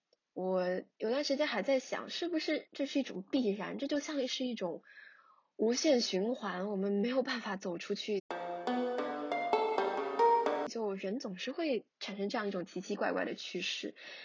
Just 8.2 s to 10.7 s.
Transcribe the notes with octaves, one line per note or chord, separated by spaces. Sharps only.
F3
B3
D3
F5
A4
G3
C#3
A#4
D3